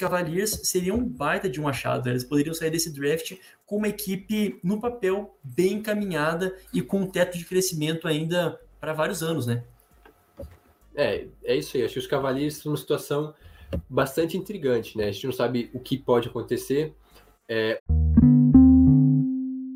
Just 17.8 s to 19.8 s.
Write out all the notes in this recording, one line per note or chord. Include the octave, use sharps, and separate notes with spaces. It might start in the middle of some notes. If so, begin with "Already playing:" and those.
D#2
A#3
D3 B3
D#2 C4
D3